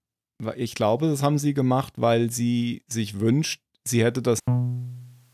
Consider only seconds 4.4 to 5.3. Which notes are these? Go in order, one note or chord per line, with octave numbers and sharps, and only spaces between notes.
B2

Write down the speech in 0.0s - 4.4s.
weil ich glaube, das haben sie gemacht, weil sie sich wünscht, sie hätte das